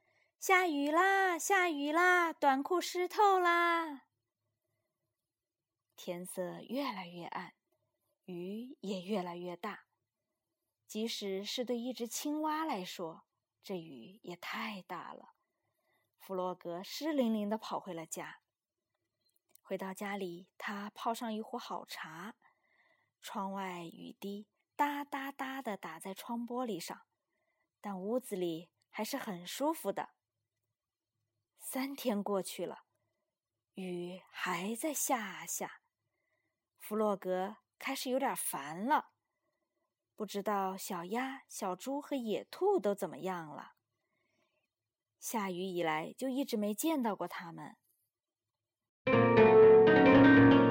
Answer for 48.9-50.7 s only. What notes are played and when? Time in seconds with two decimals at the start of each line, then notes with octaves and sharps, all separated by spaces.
49.07 C4
49.12 A#2 A#3
49.37 F#3 A3
49.62 F#3
49.87 F#3 D#4
49.96 C#4
50.06 C4
50.12 A#2 C#4
50.24 D#4
50.37 A#2
50.51 C#4